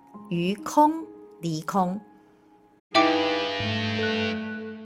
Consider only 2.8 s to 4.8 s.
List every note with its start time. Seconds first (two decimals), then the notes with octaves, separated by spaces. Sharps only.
2.95 G2 D#4 E4 G#4 B4 E5 G5 D6
3.60 G#2 A3
3.99 A4 F#6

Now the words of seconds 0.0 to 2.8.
于空离空，